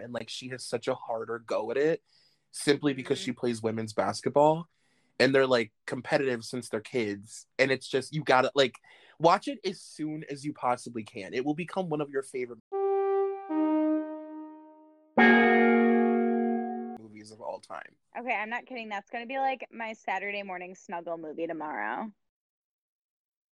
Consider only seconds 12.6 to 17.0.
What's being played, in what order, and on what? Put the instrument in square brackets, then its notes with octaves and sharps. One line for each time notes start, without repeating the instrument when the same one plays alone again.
[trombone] G4
D#4
[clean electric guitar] A#3 F#4 G#4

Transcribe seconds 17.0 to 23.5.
movies of all time Okay, I'm not kidding. That's going to be like my Saturday morning snuggle movie tomorrow.